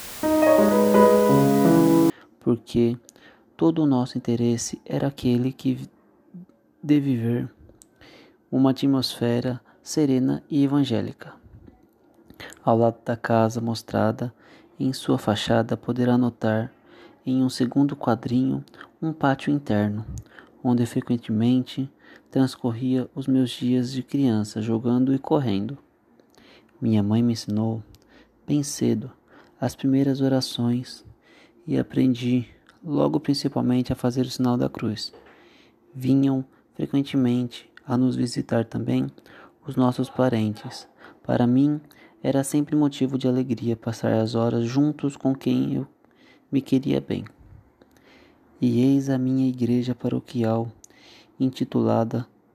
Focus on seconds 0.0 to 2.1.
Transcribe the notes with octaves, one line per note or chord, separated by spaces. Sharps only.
D#4
D#5
C#5
G#3
B4
G#3 B4
C#3
E3